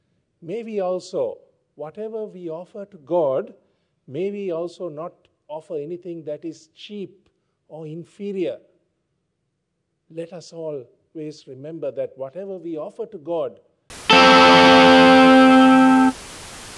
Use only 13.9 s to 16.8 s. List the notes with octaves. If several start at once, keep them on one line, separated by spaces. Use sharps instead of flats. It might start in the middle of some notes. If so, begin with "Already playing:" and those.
C4 A4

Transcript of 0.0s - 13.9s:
May we also, whatever we offer to God, may we also not offer anything that is cheap or inferior. Let us always remember that whatever we offer to God,